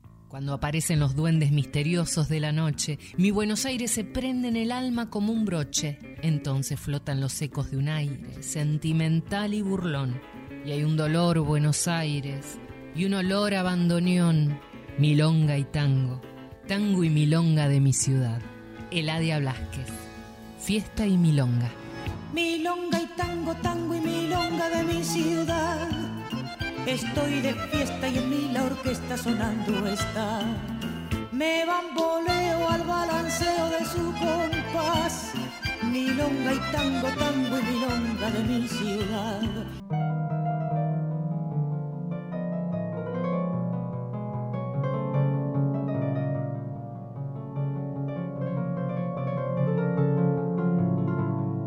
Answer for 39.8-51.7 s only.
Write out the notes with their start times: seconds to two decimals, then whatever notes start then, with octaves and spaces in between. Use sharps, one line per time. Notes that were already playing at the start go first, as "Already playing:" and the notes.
Already playing: G3
39.90 D#3 F#5
40.00 F5
40.10 B3
40.30 D#3 E5
40.45 G3 F5
40.60 E5
40.70 D#3
40.76 D5
40.90 F3
41.11 B3
41.31 G#3
41.51 D3
41.71 F3
41.92 B3
42.11 F3 D5
42.31 B3 D#5
42.52 G#3 E5
42.72 A2 D#5
42.92 F3 A#4
43.06 B4
43.12 B3 C5
43.24 C#5
43.32 G#3 D5
43.53 B2
43.73 B3
43.92 B2
44.13 G#3
44.33 B2
44.53 F#3 C#5
44.73 C#3
44.83 C5
44.93 A3
45.13 C#3 D5
45.34 F#3
45.54 C#3
45.74 G3 E5
45.88 D#5
45.94 A#2
46.01 D5
46.14 A#3 D#5
46.35 A#2
46.54 G3
46.75 A#2
46.95 F#3
47.15 C#3
47.35 A3
47.55 C#3 D5
47.75 F#3
47.96 C#3
48.08 D5
48.16 F3 C#5
48.36 C3
48.41 C5
48.46 C#5
48.56 A#3
48.76 C3 C5
48.89 D5
48.96 F3 C#5
49.17 C3 D5
49.27 C#5
49.36 F3 C5
49.57 C#3 D5
49.67 A4
49.77 A#3 A#4
49.97 C#3 A4
50.17 F3
50.37 C#3
50.57 F#3 F4
50.78 A2
50.97 A3
51.07 F4
51.18 A2 E4
51.38 F#3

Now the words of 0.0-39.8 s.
Cuando aparecen los duendes misteriosos de la noche, mi Buenos Aires se prende en el alma como un broche. Entonces flotan los ecos de un aire sentimental y burlón. Y hay un dolor Buenos Aires y un olor a bandoneón, milonga y tango, tango y milonga de mi ciudad. Eladia Blasquez, fiesta y milonga. Milonga y tango, tango y milonga de mi ciudad Estoy de fiesta y en mí la orquesta sonando está. Me bamboleo al balanceo de su compás. Milonga y tango, tango y milonga de mi ciudad.